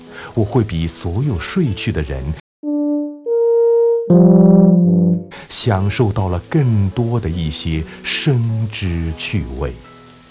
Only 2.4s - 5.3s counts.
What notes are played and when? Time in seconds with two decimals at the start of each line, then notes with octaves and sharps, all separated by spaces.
2.63 D4
3.28 A#4
4.10 F3 G3
4.85 G2